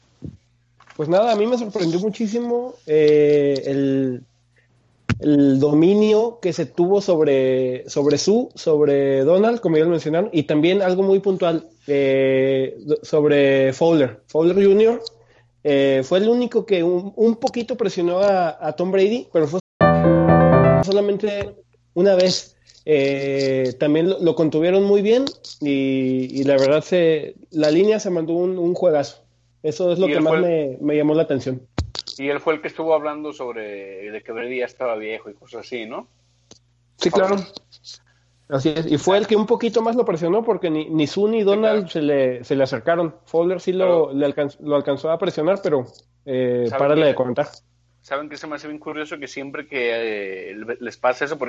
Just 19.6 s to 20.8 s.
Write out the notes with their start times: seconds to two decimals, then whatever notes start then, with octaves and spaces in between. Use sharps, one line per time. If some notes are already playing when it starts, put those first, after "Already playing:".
19.81 E2 D5
20.04 E3 C5
20.28 E2 D5
20.40 C5
20.52 C3 D5
20.64 E5